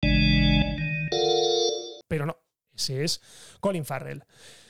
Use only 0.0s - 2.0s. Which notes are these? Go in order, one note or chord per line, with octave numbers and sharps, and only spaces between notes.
G#1 C#3 E3 G#3 D4 D5
D#3
F4 A4 A#4 D5 F5 F#5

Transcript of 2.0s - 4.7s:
Pero no, ese es Colin Farrell.